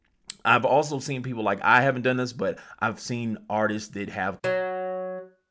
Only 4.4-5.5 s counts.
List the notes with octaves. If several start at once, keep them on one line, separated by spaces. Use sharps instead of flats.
F#3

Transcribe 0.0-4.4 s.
I've also seen people like I haven't done this, but I've seen artists that have